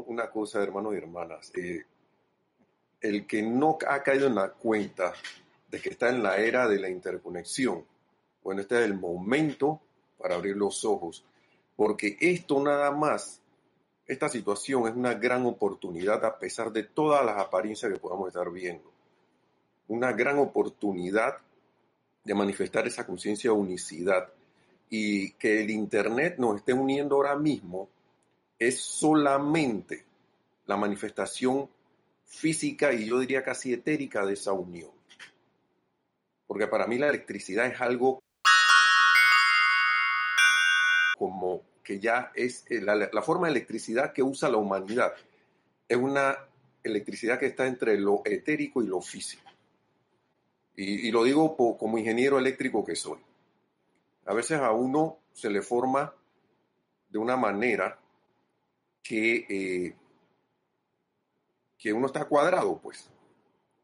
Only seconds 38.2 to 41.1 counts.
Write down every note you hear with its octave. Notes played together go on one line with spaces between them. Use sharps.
C#6 D#6 E6 F#6 G#6 A#6
C#6 F6 F#6
C7 C#7
D#6
F#6 G6 D7 F7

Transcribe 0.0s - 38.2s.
una cosa, hermanos y hermanas. Eh, el que no ha caído en la cuenta de que está en la era de la interconexión, bueno, este es el momento para abrir los ojos, porque esto nada más, esta situación es una gran oportunidad a pesar de todas las apariencias que podamos estar viendo. Una gran oportunidad de manifestar esa conciencia de unicidad y que el Internet nos esté uniendo ahora mismo es solamente la manifestación física y yo diría casi etérica de esa unión. Porque para mí la electricidad es algo